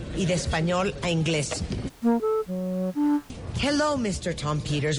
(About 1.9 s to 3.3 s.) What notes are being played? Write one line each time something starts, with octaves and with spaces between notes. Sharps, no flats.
A#3
A4
F#3
D4